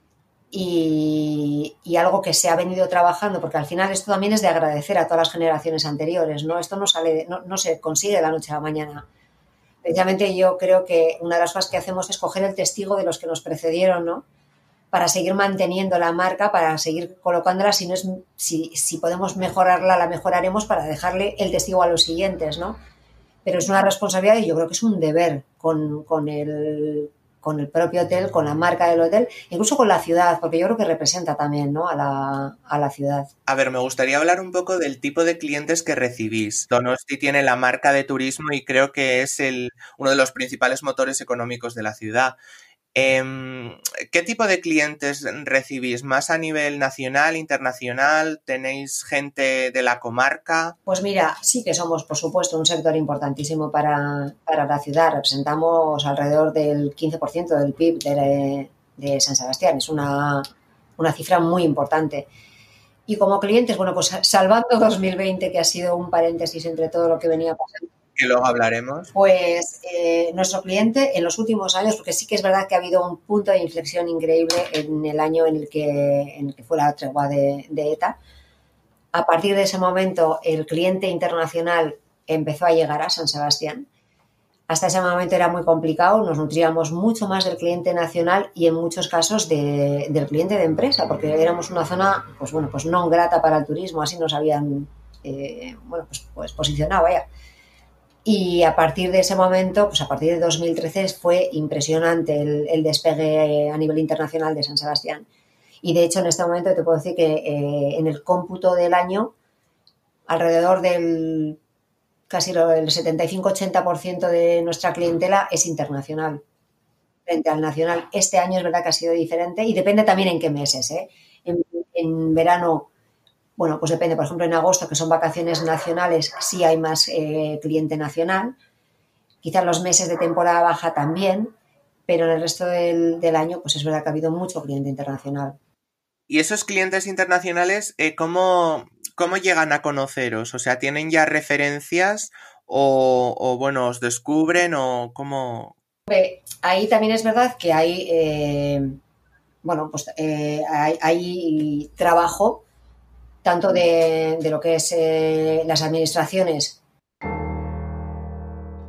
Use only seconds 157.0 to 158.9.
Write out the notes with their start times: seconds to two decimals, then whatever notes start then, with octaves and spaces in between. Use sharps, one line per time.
157.21 D#1 D#2 A4 A5 C7